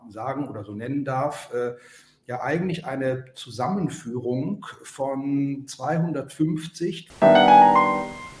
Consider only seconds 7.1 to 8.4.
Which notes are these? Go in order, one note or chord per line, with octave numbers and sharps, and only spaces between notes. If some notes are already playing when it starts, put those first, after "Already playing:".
D#3 G3 B3 D4 E5
F#5
G#5
A#5
C6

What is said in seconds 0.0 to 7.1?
sagen oder so nennen darf, äh, ja eigentlich eine Zusammenführung von 250,